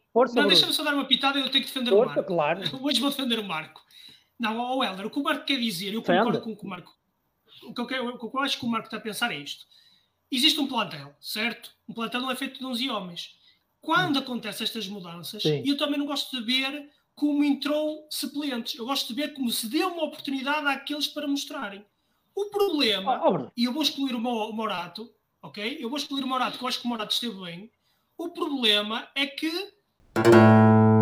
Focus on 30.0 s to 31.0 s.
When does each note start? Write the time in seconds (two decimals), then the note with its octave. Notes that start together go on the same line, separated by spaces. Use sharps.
30.16 A2
30.25 A#2
30.32 A2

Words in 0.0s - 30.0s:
Força, não, deixa-me só dar uma pitada e eu tenho que defender Força, o Marco. Claro. Hoje vou defender o Marco. Não, o oh, Helder, o que o Marco quer dizer, eu concordo com o que o Marco. O que, eu quero, o que eu acho que o Marco está a pensar é isto existe um plantel, certo? Um plantel não é feito de 11 homens. Quando hum. acontecem estas mudanças, Sim. eu também não gosto de ver como entrou suplentes. Eu gosto de ver como se deu uma oportunidade àqueles para mostrarem. O problema, oh, e eu vou excluir o Morato, ok? Eu vou excluir o Morato, que eu acho que o Morato esteve bem. O problema é que